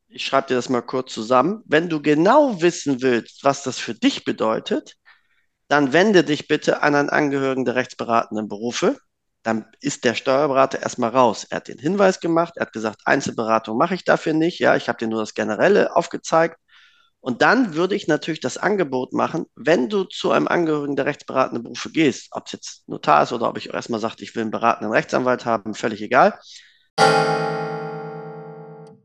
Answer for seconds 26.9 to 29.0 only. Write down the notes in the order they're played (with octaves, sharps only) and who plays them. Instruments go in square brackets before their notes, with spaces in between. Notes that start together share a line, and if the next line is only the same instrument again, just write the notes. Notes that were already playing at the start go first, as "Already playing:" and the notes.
[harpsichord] D#3 E3 A3 C4 C#4 D#4